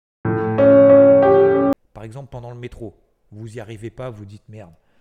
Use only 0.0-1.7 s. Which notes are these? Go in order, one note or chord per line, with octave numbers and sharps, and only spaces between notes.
A2
C#4
C#4
G4
C#4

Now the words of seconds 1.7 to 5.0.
par exemple pendant le métro, vous n'y arrivez pas, vous dites merde,